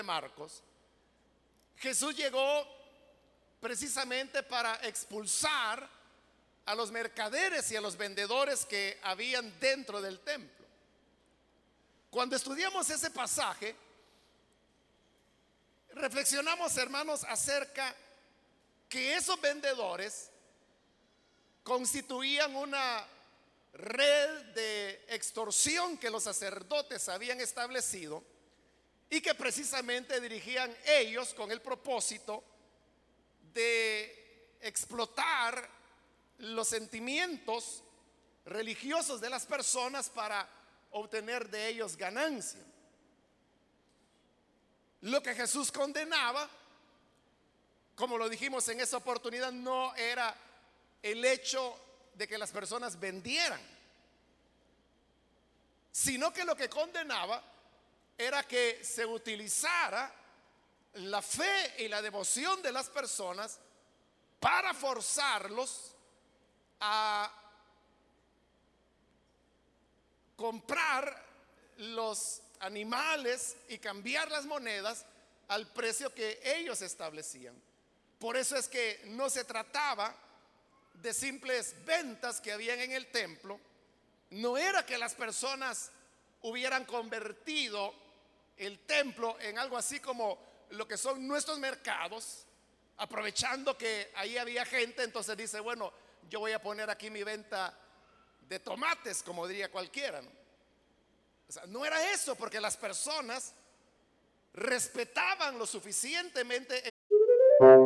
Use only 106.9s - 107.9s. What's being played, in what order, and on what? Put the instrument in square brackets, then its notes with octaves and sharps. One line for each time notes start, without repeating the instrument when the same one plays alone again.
[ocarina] G#4
A4
B4
C5
D5
[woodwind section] C3 [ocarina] E5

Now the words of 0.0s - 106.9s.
Marcos, Jesús llegó precisamente para expulsar a los mercaderes y a los vendedores que habían dentro del templo. Cuando estudiamos ese pasaje, reflexionamos, hermanos, acerca que esos vendedores constituían una red de extorsión que los sacerdotes habían establecido y que precisamente dirigían ellos con el propósito de explotar los sentimientos religiosos de las personas para obtener de ellos ganancia. Lo que Jesús condenaba, como lo dijimos en esa oportunidad, no era el hecho de que las personas vendieran, sino que lo que condenaba era que se utilizara la fe y la devoción de las personas para forzarlos a comprar los animales y cambiar las monedas al precio que ellos establecían. Por eso es que no se trataba de simples ventas que habían en el templo, no era que las personas hubieran convertido el templo en algo así como lo que son nuestros mercados, aprovechando que ahí había gente, entonces dice, bueno, yo voy a poner aquí mi venta de tomates, como diría cualquiera. ¿no? No era eso, porque las personas respetaban lo suficientemente